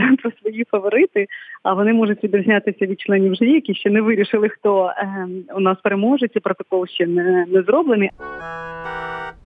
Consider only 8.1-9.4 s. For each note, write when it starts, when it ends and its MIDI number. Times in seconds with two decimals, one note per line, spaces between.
8.19 8.37 38
8.19 8.37 66
8.39 9.28 52
8.39 8.71 80
8.85 9.29 67
8.85 9.29 70
8.85 9.29 78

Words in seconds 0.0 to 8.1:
про свої фаворити, а вони можуть відрізнятися від членів журі, які ще не вирішили, хто е, у нас переможе. Цей протокол ще не, не зроблений.